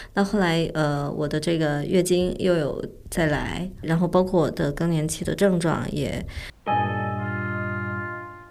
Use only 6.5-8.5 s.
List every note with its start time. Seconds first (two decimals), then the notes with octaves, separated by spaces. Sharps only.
6.67 G2 A#2 G3 A4 D#5 G#5
7.19 F4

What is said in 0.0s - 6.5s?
那后来，呃，我的这个月经又有再来，然后包括我的更年期的症状也